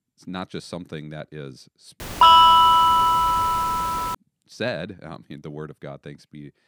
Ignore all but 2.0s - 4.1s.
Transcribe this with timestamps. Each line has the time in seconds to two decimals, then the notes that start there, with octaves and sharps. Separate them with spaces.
2.21 B5 E6 F#7